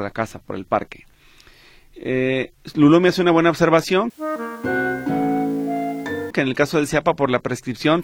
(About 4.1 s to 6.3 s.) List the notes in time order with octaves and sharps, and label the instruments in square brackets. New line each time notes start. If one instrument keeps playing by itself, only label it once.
[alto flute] D#4
A#3
[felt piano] C2 C5 [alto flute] F#4
[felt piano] E3 A3 C#4 [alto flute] F#5
[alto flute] F5
[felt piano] G1 A6 [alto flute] A#4